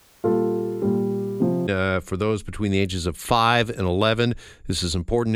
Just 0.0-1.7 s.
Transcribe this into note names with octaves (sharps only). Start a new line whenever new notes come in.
A#2 G3 F4 A4
A#2 G3
C3 F3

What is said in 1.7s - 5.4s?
uh, for those between the ages of 5 and 11. This is important